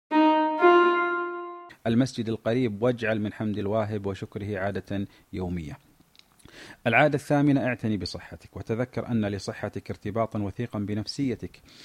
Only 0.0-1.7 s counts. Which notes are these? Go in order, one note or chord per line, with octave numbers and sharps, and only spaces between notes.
D#4
F4